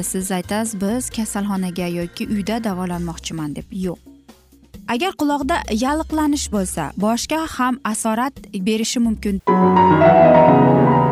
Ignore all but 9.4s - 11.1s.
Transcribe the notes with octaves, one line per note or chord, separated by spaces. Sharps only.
F#3 B5
F#2
F#2 A#5
D#3
E5
E3 F#5
E2 E5
D#5
E2 A#5
C#3
E3
D#2
B5
A#5